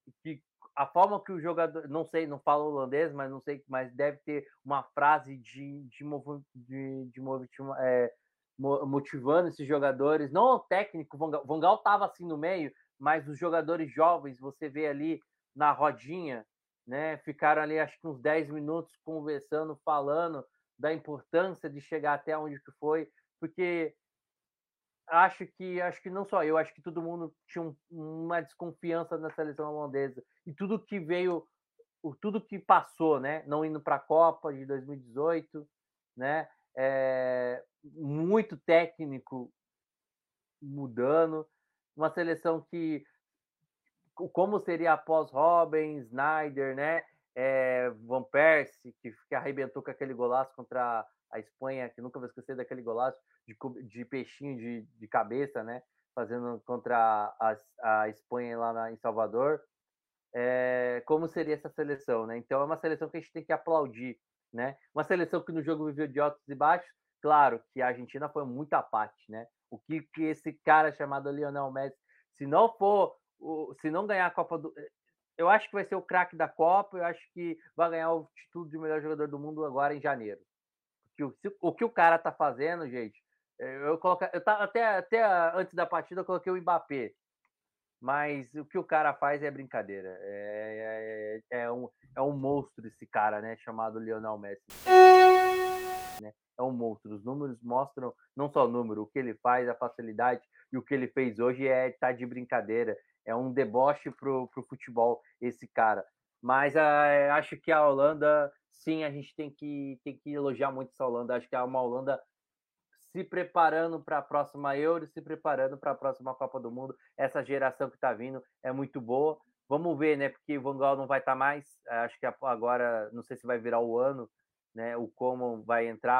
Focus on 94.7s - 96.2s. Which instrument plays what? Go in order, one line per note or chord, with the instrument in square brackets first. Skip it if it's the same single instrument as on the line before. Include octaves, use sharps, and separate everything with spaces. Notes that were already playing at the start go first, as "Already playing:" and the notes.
[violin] F#4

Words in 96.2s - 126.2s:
né? É um monstro. Os números mostram não só o número, o que ele faz, a facilidade e o que ele fez hoje é tá de brincadeira. É um deboche pro, pro futebol esse cara. Mas uh, acho que a Holanda, sim, a gente tem que, tem que elogiar muito essa Holanda. Acho que é uma Holanda se preparando para a próxima Euro, se preparando para a próxima Copa do Mundo. Essa geração que está vindo é muito boa. Vamos ver, né? Porque o Van Gaal não vai estar tá mais. Acho que agora, não sei se vai virar o ano, né? O como vai entrar